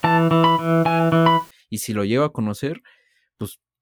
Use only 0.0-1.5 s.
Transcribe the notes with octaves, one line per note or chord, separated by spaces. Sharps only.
E3 A5
E3
B5
E3
E3 G#5
E3
B5